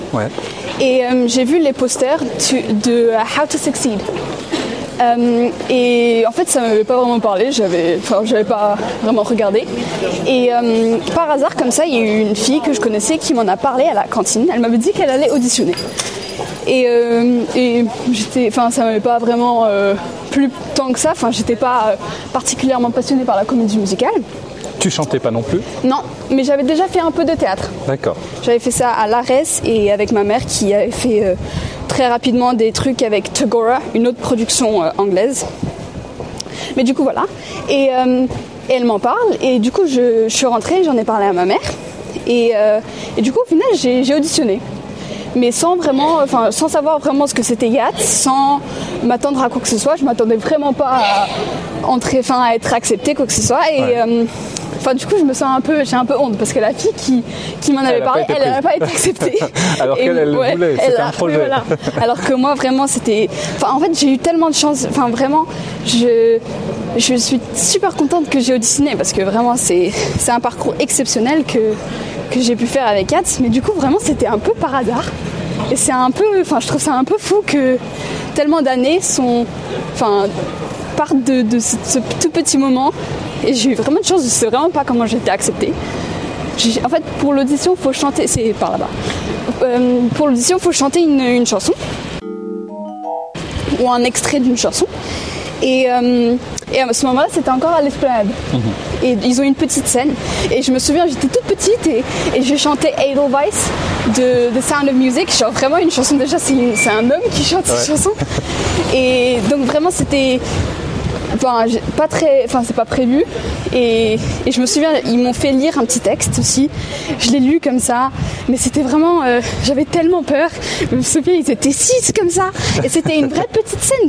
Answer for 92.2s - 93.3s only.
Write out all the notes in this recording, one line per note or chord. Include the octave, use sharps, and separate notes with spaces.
G3 A3 D#4 F4 A4
G#3 D#5 A#5
D#4 F#5
B4 E5 F5 G5 G#5 A#5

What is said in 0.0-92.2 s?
Ouais. Et euh, j'ai vu les posters de euh, How to Succeed. Euh, et en fait, ça m'avait pas vraiment parlé, j'avais, enfin, j'avais pas vraiment regardé. Et euh, par hasard, comme ça, il y a eu une fille que je connaissais qui m'en a parlé à la cantine. Elle m'avait dit qu'elle allait auditionner. Et, euh, et j'étais, enfin, ça m'avait pas vraiment euh, plu tant que ça. Enfin, j'étais pas euh, particulièrement passionnée par la comédie musicale. Tu chantais pas non plus? Non, mais j'avais déjà fait un peu de théâtre. D'accord. J'avais fait ça à l'ARES et avec ma mère qui avait fait euh, très rapidement des trucs avec Tagora, une autre production euh, anglaise. Mais du coup, voilà. Et, euh, et elle m'en parle et du coup, je, je suis rentrée, j'en ai parlé à ma mère. Et, et du coup, au final, j'ai auditionné. Mais sans vraiment, enfin, sans savoir vraiment ce que c'était Yacht, sans m'attendre à quoi que ce soit. Je m'attendais vraiment pas à entrer, enfin, à être acceptée, quoi que ce soit. Et, Ouais. euh, Enfin, du coup, je me sens un peu, j'ai un peu honte parce que la fille qui, qui m'en avait Elle parlé, elle n'a pas été acceptée. Alors qu'elle, elle le ouais, voulait, c'était oui, voilà. Alors que moi, vraiment, c'était. Enfin, en fait, j'ai eu tellement de chance. Enfin, vraiment, je, je suis super contente que j'ai auditionné parce que vraiment, c'est, c'est un parcours exceptionnel que, que j'ai pu faire avec Katz. Mais du coup, vraiment, c'était un peu par hasard. Et c'est un peu. Enfin, je trouve ça un peu fou que tellement d'années sont. Enfin, partent de, de ce, ce tout petit moment. Et j'ai eu vraiment de chance, je sais vraiment pas comment j'ai été acceptée. En fait, pour l'audition, faut chanter. C'est par là-bas. Euh, pour l'audition, faut chanter une, une chanson